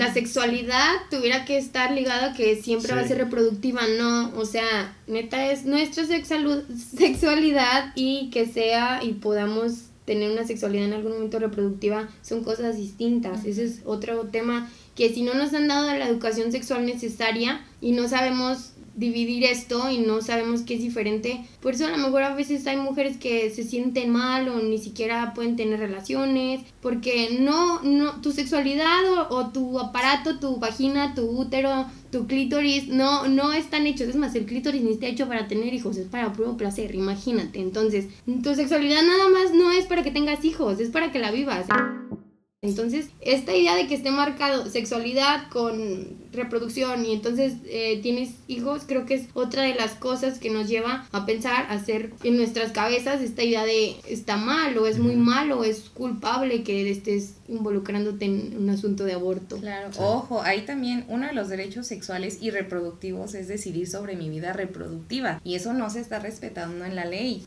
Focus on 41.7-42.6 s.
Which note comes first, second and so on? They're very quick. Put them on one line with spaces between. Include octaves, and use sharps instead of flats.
G#3 B3 C#4